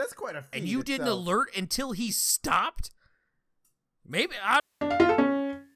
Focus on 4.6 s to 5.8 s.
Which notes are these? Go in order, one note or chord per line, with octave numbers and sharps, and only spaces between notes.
D4
F5
F4
A4
C#4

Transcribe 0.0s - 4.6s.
that's quite a and you didn't alert until he stopped. Maybe I